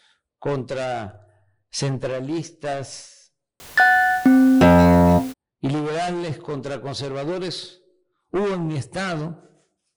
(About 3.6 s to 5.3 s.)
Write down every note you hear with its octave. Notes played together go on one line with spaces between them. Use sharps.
F#5 F#6 A6
C4
F2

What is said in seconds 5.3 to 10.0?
y liberales contra conservadores, hubo en mi estado,